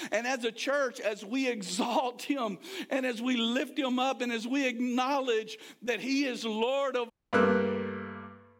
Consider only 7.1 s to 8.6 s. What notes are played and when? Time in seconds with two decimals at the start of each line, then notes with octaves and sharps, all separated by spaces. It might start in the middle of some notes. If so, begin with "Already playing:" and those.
7.33 G2 G3 A3 A#3 E6 F#6